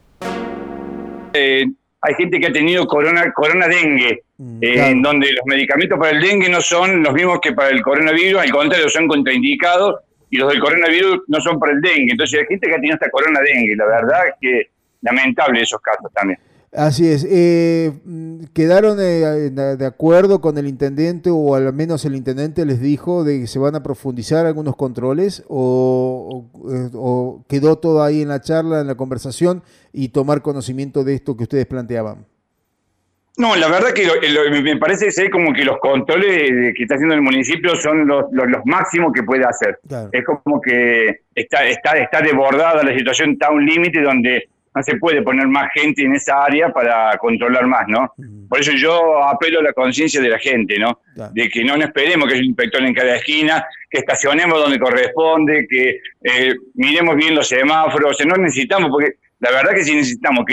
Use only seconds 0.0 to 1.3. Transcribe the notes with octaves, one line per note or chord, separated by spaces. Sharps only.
C#2 F#3 A#3